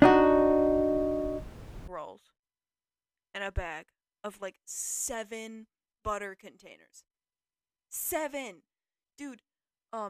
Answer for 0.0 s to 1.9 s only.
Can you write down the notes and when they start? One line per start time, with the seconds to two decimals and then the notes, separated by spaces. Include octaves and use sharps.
0.02 D4 D#4 F#4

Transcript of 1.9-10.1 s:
rolls and a bag of like seven butter containers. Seven! Dude, oh